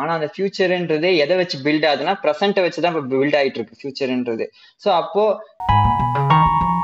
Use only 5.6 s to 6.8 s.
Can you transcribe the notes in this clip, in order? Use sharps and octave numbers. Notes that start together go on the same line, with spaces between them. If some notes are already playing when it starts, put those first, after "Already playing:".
Already playing: F#5 A#5
G#2 G#5 B5
A#2
B2
C#3
D#3 A#5 C#6
D#3
F3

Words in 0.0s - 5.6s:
ஆனா அந்த ஃபியூச்சர்ன்றதே எதை வச்சு பில்ட் ஆகுதுன்னா ப்ரெசென்ட்டை வச்சு தான் இப்போ பில்ட் ஆயிட்டு இருக்கு ஃபியூச்சர்ன்றது ஸோ அப்போ